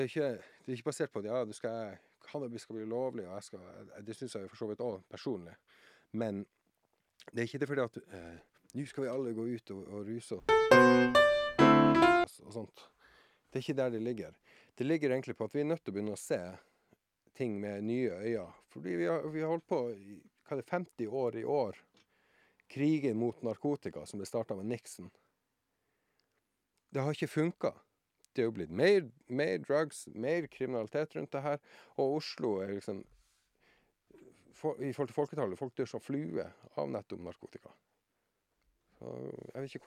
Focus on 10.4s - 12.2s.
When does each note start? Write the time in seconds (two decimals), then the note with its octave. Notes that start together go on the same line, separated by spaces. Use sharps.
10.49 A4
10.71 B2 B3 C5
11.15 D5
11.58 D3 A3 C4 E4
11.95 E4
12.02 F4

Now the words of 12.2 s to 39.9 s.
oss og sånt. Det er ikke der det ligger. Det ligger egentlig på at vi er nødt til å begynne å se ting med nye øyne. Fordi vi har, vi har holdt på i hva er det, 50 år i år. Krigen mot narkotika som ble starta med Nixon. Det har ikke funka. Det er jo blitt mer, mer drugs, mer kriminalitet rundt det her. Og Oslo er liksom for, I forhold til folketallet, folk dør som fluer av nettopp narkotika. Så jeg vet ikke